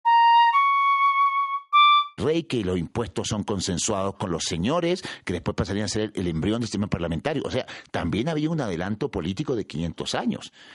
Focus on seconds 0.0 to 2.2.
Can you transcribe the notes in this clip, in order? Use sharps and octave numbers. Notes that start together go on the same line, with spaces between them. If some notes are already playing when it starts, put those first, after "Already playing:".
A#5
C#6
D6